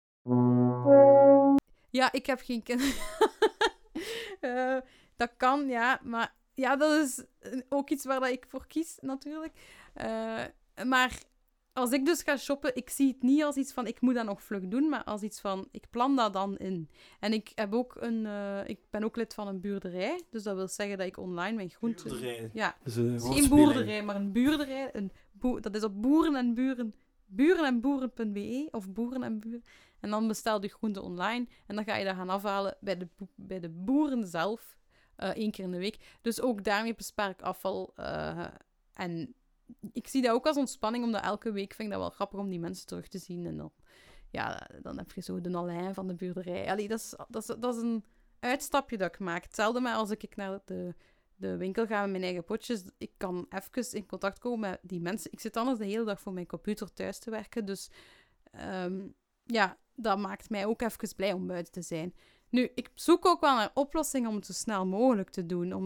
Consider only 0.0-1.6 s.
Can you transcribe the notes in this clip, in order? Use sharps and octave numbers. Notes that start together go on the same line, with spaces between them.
B2
C#4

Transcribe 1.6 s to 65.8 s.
Ja, ik heb geen kinderen. dat kan, ja, maar ja, dat is ook iets waar dat ik voor kies, natuurlijk. Uh, maar als ik dus ga shoppen, ik zie het niet als iets van ik moet dat nog vlug doen, maar als iets van ik plan dat dan in. En ik, heb ook een, uh, ik ben ook lid van een buurderij, dus dat wil zeggen dat ik online mijn groenten... Buurderij? Ja, dus een geen boerderij, maar een buurderij. Een boer, dat is op boeren en buren... Buren en boeren.be of boeren en buren. En dan bestel je groenten online en dan ga je dat gaan afhalen bij de, bij de boeren zelf. Uh, één keer in de week. Dus ook daarmee bespaar ik afval. Uh, en ik zie dat ook als ontspanning, omdat elke week vind ik dat wel grappig om die mensen terug te zien. En dan, ja, dan heb je zo de Alain van de buurderij. Allee, dat, is, dat, is, dat is een uitstapje dat ik maak. Hetzelfde maar als ik naar de, de winkel ga met mijn eigen potjes. Ik kan even in contact komen met die mensen. Ik zit anders de hele dag voor mijn computer thuis te werken. Dus um, ja, dat maakt mij ook even blij om buiten te zijn. Nu, ik zoek ook wel naar oplossingen om het zo snel mogelijk te doen, om